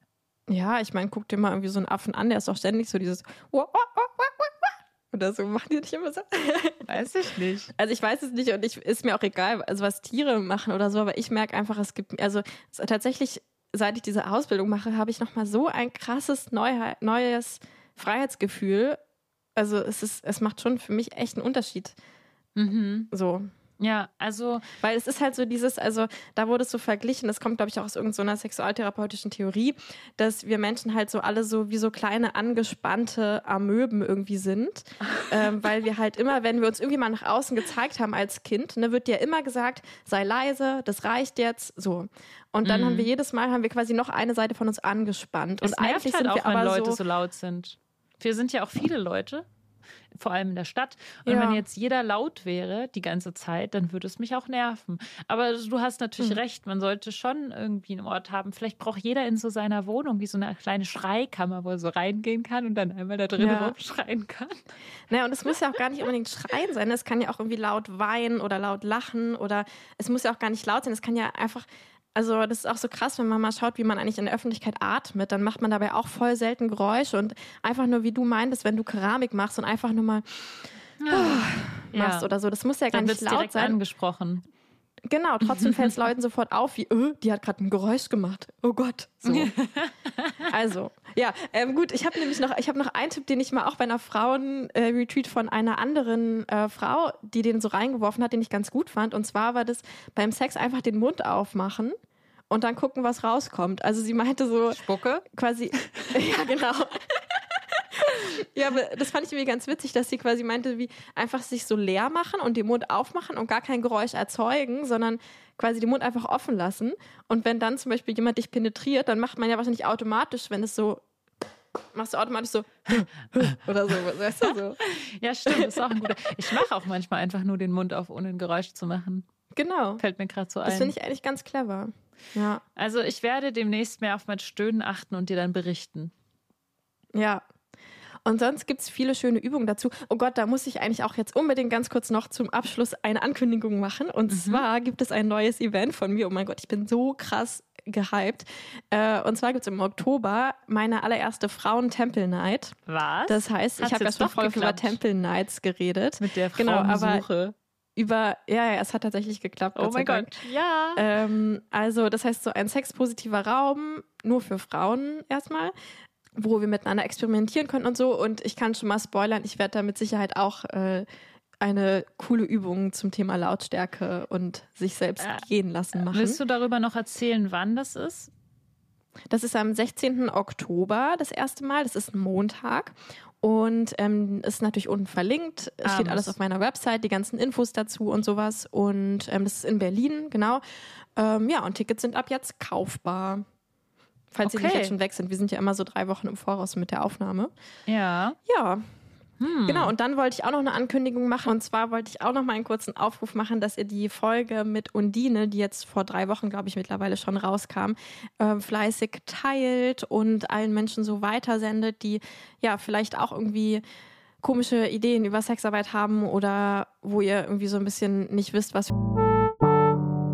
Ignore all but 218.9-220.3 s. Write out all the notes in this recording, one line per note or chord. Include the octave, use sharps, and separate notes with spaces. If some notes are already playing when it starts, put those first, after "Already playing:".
Already playing: A1 A2 G3
A4
G2 D3 F#3 A4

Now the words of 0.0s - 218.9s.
Ja, ich meine, guck dir mal irgendwie so einen Affen an, der ist doch ständig so dieses oder so machen die nicht immer so. Weiß ich nicht. Also ich weiß es nicht und ich ist mir auch egal, also was Tiere machen oder so, aber ich merke einfach, es gibt also es tatsächlich seit ich diese Ausbildung mache, habe ich noch mal so ein krasses Neuheit, neues Freiheitsgefühl. Also es ist es macht schon für mich echt einen Unterschied. Mhm. So. Ja, also. Weil es ist halt so dieses, also da wurde es so verglichen, das kommt, glaube ich, auch aus irgendeiner sexualtherapeutischen Theorie, dass wir Menschen halt so alle so wie so kleine angespannte Amöben irgendwie sind. ähm, weil wir halt immer, wenn wir uns irgendwie mal nach außen gezeigt haben als Kind, ne, wird dir immer gesagt, sei leise, das reicht jetzt, so. Und dann mhm. haben wir jedes Mal, haben wir quasi noch eine Seite von uns angespannt. Es und eigentlich halt sind auch, wir wenn aber Leute so, so laut sind. Wir sind ja auch viele Leute vor allem in der Stadt. Und Ja. wenn jetzt jeder laut wäre die ganze Zeit, dann würde es mich auch nerven. Aber du hast natürlich Mhm. recht, man sollte schon irgendwie einen Ort haben. Vielleicht braucht jeder in so seiner Wohnung wie so eine kleine Schreikammer, wo er so reingehen kann und dann einmal da drin Ja. rumschreien kann. Naja, und es muss ja auch gar nicht unbedingt schreien sein. Es kann ja auch irgendwie laut weinen oder laut lachen oder es muss ja auch gar nicht laut sein. Es kann ja einfach, also das ist auch so krass, wenn man mal schaut, wie man eigentlich in der Öffentlichkeit atmet, dann macht man dabei auch voll selten Geräusche und einfach nur, wie du meintest, wenn du Keramik machst und einfach nur mal machst oder so. Das muss ja gar Dann nicht wird laut sein. angesprochen. Genau, trotzdem fällt es Leuten sofort auf, wie, öh, die hat gerade ein Geräusch gemacht. Oh Gott. So. also, ja, ähm, gut, ich habe nämlich noch, ich habe noch einen Tipp, den ich mal auch bei einer Frauen-Retreat von einer anderen äh, Frau, die den so reingeworfen hat, den ich ganz gut fand. Und zwar war das beim Sex einfach den Mund aufmachen und dann gucken, was rauskommt. Also sie meinte so Spucke? quasi, ja genau. Ja, aber das fand ich irgendwie ganz witzig, dass sie quasi meinte, wie einfach sich so leer machen und den Mund aufmachen und gar kein Geräusch erzeugen, sondern quasi den Mund einfach offen lassen. Und wenn dann zum Beispiel jemand dich penetriert, dann macht man ja wahrscheinlich automatisch, wenn es so, machst du automatisch so oder so, weißt du so. Ja, stimmt, ist auch ein guter. Ich mache auch manchmal einfach nur den Mund auf, ohne ein Geräusch zu machen. Genau. Fällt mir gerade so ein. Das finde ich eigentlich ganz clever. Ja. Also ich werde demnächst mehr auf mein Stöhnen achten und dir dann berichten. Ja. Und sonst gibt's viele schöne Übungen dazu. Oh Gott, da muss ich eigentlich auch jetzt unbedingt ganz kurz noch zum Abschluss eine Ankündigung machen. Und zwar gibt es ein neues Event von mir. Oh mein Gott, ich bin so krass gehypt. Äh, und zwar gibt's im Oktober meine allererste Frauen-Temple-Night. Was? Das heißt, Hat's ich habe schon doch voll über geklappt? Temple Nights geredet. Mit der Genau, aber Frauensuche. über, ja, ja, es hat tatsächlich geklappt. oh mein. Gott. Ja. Ähm, also das heißt so ein sexpositiver Raum, nur für Frauen erstmal, wo wir miteinander experimentieren können und so. Und ich kann schon mal spoilern, ich werde da mit Sicherheit auch äh, eine coole Übung zum Thema Lautstärke und sich selbst Äh, gehen lassen machen. Willst du darüber noch erzählen, wann das ist? Das ist am 16. Oktober das erste Mal. Das ist ein Montag. Und ähm, ist natürlich unten verlinkt. Es steht Abends. alles auf meiner Website, die ganzen Infos dazu und sowas. Und ähm, das ist in Berlin, genau. Ähm, ja, und Tickets sind ab jetzt kaufbar. Falls sie nicht Okay. jetzt schon weg sind. Wir sind ja immer so drei Wochen im Voraus mit der Aufnahme. Ja. Ja. Genau, und dann wollte ich auch noch eine Ankündigung machen. Und zwar wollte ich auch noch mal einen kurzen Aufruf machen, dass ihr die Folge mit Undine, die jetzt vor drei Wochen, glaube ich, mittlerweile schon rauskam, ähm, fleißig teilt und allen Menschen so weitersendet, die ja vielleicht auch irgendwie komische Ideen über Sexarbeit haben oder wo ihr irgendwie so ein bisschen nicht wisst, was